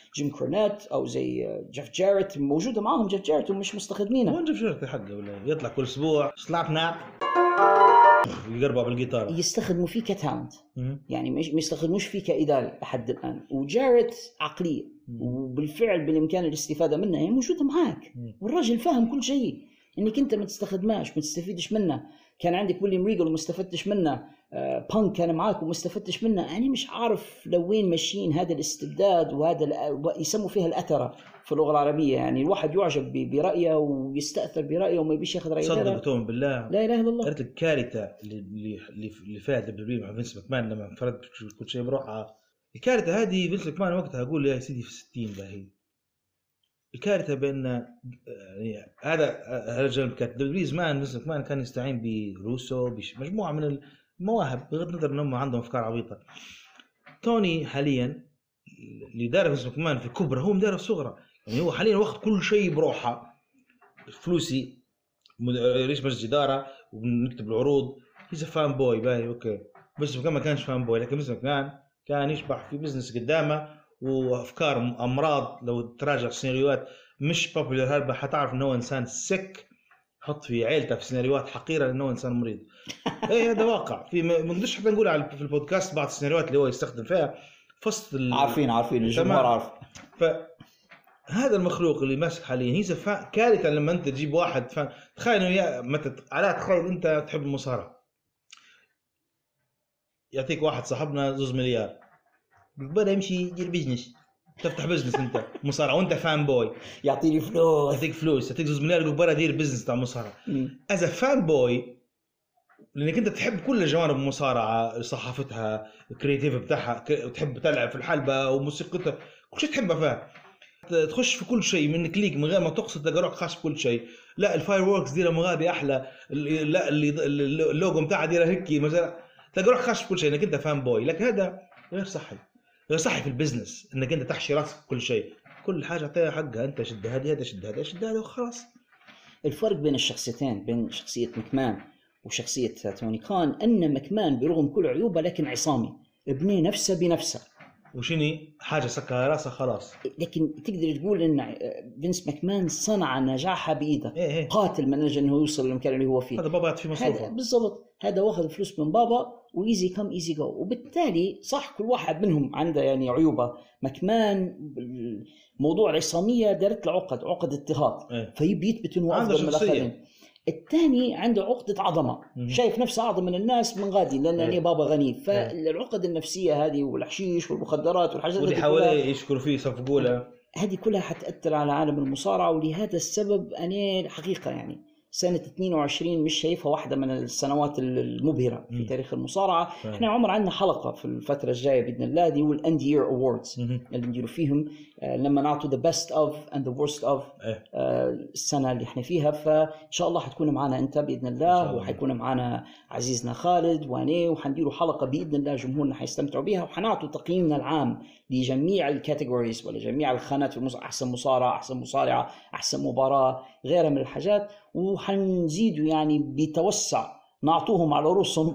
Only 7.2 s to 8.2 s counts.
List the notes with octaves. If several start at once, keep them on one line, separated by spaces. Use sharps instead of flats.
C5 C#5
F4 C#5
G3 A4
G#4 B5
A#4
D5